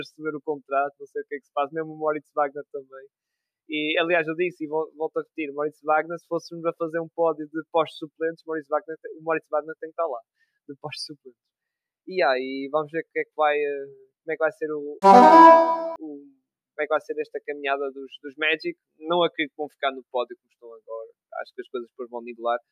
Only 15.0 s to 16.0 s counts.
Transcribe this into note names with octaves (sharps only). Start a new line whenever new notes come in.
G3
B3
D#4
E4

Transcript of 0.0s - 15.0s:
receber o contrato, não sei o que é que se faz, mesmo o Moritz Wagner também. E aliás, eu disse e volto a repetir: Moritz Wagner, se fôssemos a fazer um pódio de postos suplentes, Moritz Wagner, o Moritz Wagner tem que estar lá, de postos suplentes. E aí, vamos ver que é que vai, eh, como é que vai ser o,